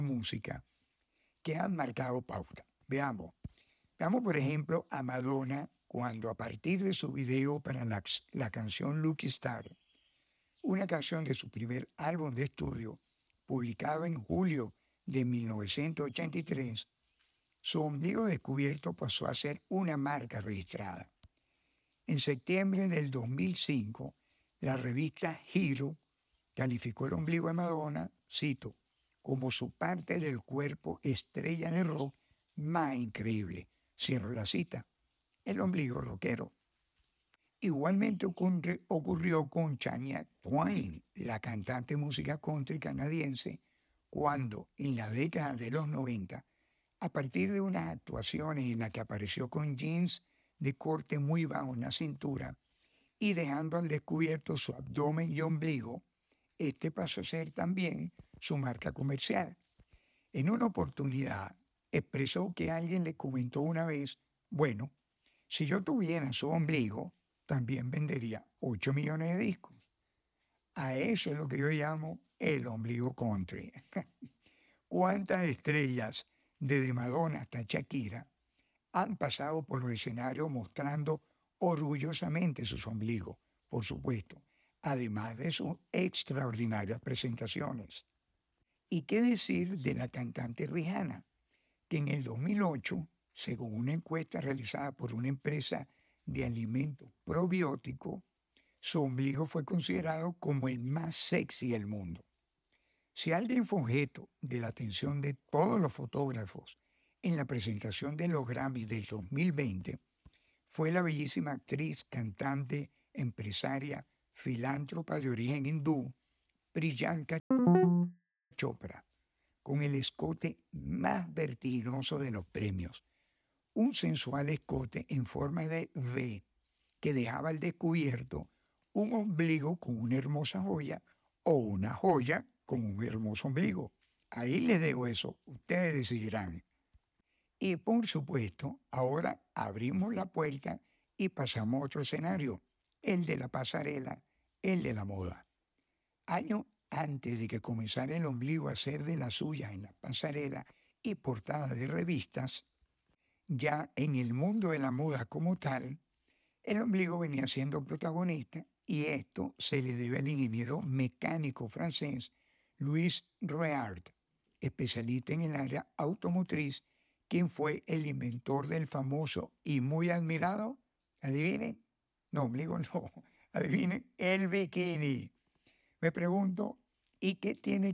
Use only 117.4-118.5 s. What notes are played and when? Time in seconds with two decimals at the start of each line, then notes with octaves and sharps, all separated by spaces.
117.51 C4
117.59 B3
117.67 F3
117.75 F#4
117.83 F3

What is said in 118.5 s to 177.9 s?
Chopra, con el escote más vertiginoso de los premios, un sensual escote en forma de V que dejaba al descubierto un ombligo con una hermosa joya o una joya con un hermoso ombligo. Ahí les dejo eso, ustedes decidirán. Y por supuesto, ahora abrimos la puerta y pasamos a otro escenario, el de la pasarela, el de la moda. Año antes de que comenzara el ombligo a ser de la suya en la pasarela y portada de revistas, ya en el mundo de la moda como tal, el ombligo venía siendo protagonista y esto se le debe al ingeniero mecánico francés Louis Réard, especialista en el área automotriz, quien fue el inventor del famoso y muy admirado, adivine, no, ombligo no, adivine, el bikini. Me pregunto, ¿y qué tiene